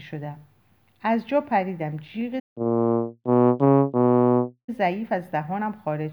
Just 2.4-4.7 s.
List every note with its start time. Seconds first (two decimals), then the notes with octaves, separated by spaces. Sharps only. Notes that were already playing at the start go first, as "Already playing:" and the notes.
2.59 A#2
3.26 B2
3.60 C#3
3.95 B2